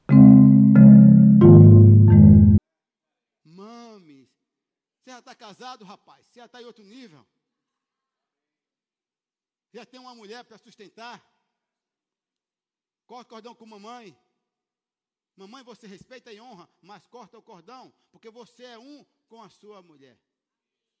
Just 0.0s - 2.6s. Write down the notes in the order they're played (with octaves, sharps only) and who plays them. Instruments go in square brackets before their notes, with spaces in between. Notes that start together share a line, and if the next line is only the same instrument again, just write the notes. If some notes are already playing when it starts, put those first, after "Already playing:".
[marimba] C#3 G#3 C4
C#3 F3 G#3
G#2 D#3 A#3 F4
F2 D#3 G#3